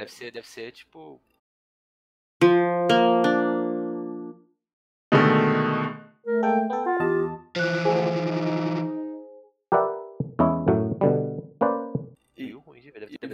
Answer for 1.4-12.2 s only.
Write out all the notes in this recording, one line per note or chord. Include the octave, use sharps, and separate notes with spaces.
F3
A#3
D4
B2 D3 D#3 G#3 A3
A3 A#4
G#3 A#3 A4 G5
B3 A4 G5
F4 F#5
E2 G4 D#5 A5
E3 F3 C5 F#6
D2 G#4 C5 G#5
D#4
G4 A#4 B4 D5 E5 F#5
E2 G#3 C#4 E4 G#4
F#2 A2 F#3 A3
B2 D3 G3
A#3 C#4 B4 C5 D5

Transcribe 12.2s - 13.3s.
meio ruim de ver. Deve, deve